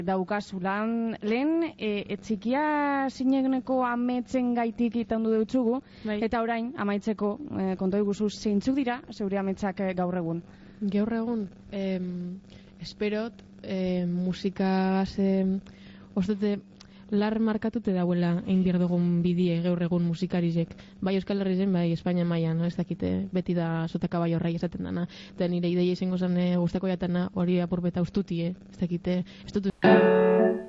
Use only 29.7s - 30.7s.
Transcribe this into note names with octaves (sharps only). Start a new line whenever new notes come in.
F#3 A3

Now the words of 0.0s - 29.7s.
daukazulan, lehen e, etzikia zinegneko ametzen gaitik itandu deutzugu, bai. eta orain amaitzeko e, kontoi guzu zeintzuk dira zeure ametzak gaur egun? Gaur egun, em, esperot, em, musika em, ostete lar markatute dauela egin behar dugun bidie gaur egun musikarizek. Bai Euskal Herri zen, bai Espainia mailan, ez dakite beti da sotaka bai horrai esaten dana. Eta nire ideia izango zen e, guztako jatana hori apurbeta ustutie, ez dakite, ez dut